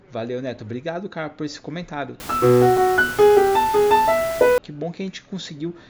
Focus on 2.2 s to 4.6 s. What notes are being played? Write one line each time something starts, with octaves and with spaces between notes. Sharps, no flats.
E6
B2
F#4
F#4
F#6
G#4
G4
A5
G#4
A5
E5
B4